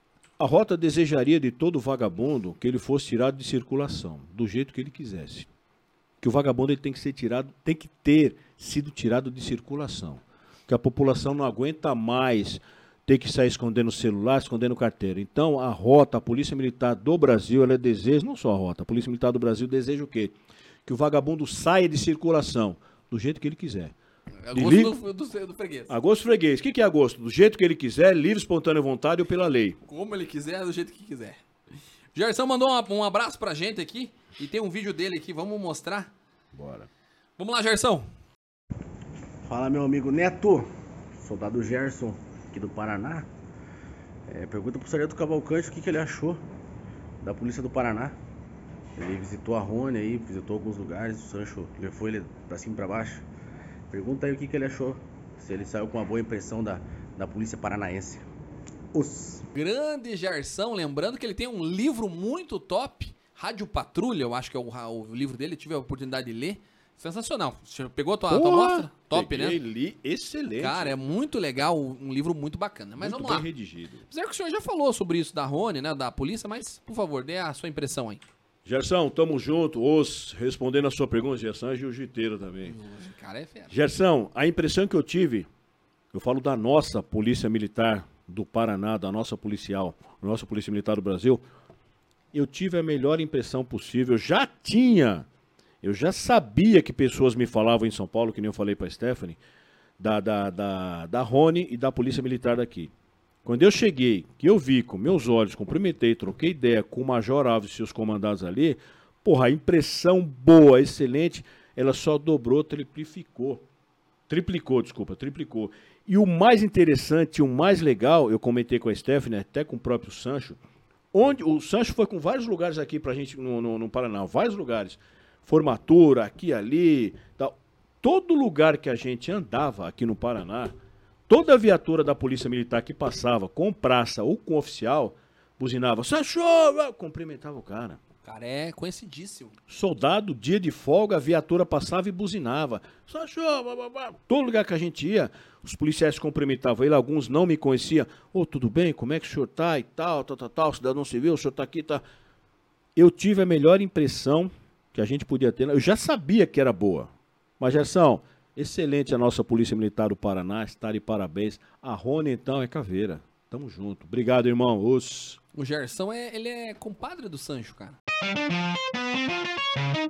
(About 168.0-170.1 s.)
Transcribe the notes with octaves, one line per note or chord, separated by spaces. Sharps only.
D#5
G3
D4
F3
C5
B3
C4
F3
F4
C#5
C#3
D#4